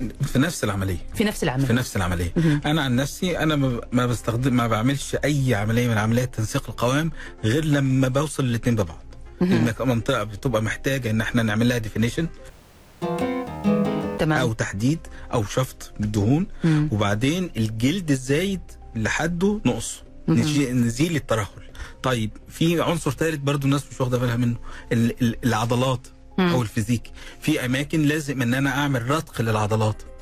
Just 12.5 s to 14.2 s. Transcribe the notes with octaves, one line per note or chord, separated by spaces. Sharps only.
E3 F3 F4
B3 C4 F4 C5 F#5
D#2
D3 E3 G#3
D#3 E3 G#3 A3 C4 D#4
E2 G#3 D4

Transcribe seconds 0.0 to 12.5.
في نفس العملية. في نفس العملية؟ في نفس العملية. أنا عن نفسي أنا ما بستخدم ما بعملش أي عملية من عمليات تنسيق القوام غير لما بوصل الاثنين ببعض. منطقة بتبقى محتاجة إن إحنا نعمل لها ديفينيشن.